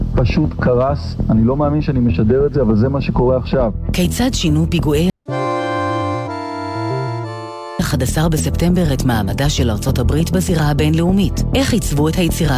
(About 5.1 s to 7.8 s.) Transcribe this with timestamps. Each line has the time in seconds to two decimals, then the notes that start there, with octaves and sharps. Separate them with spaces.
5.28 C3 D4 F4 C5 G5
5.45 A#2
5.61 A2
5.78 G2
5.89 A2
6.01 G2
6.14 A#2
6.26 G2 E4 A#4 F5 A5
6.75 A2
6.90 C3
7.07 A#2
7.23 A2 F4 A4 D5 A5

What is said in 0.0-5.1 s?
פשוט קרס. אני לא מאמין שאני משדר את זה, אבל זה מה שקורה עכשיו. כיצד שינו פיגועי